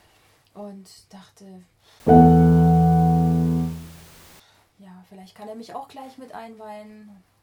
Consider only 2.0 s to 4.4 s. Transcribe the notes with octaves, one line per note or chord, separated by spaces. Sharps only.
E2 A4 F#5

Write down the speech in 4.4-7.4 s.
ja, vielleicht kann er mich auch gleich mit einweihen.